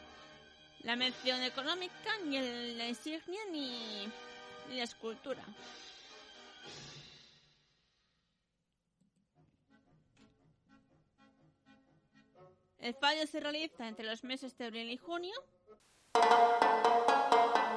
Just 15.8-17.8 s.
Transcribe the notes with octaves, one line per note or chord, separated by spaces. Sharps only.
A#3
A3
A#3
A3
A#3
C#4
A#3
A3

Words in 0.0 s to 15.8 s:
la mención económica, ni la insignia, ni, ni la escultura. El fallo se realiza entre los meses de abril y junio,